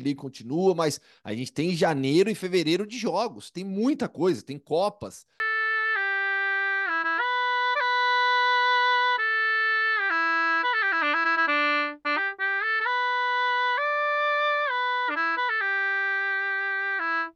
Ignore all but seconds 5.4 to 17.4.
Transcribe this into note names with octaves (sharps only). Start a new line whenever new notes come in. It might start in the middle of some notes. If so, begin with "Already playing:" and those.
Already playing: A4
G4
E4
E4
B4
D5
B4
A4
G4
E4
B4
A4
G4
E4
D4
E4
E4
E4
D4
D4
G4
G4
A4
A4
B4
D5
B4
D4
E4
B4
A4
G4
E4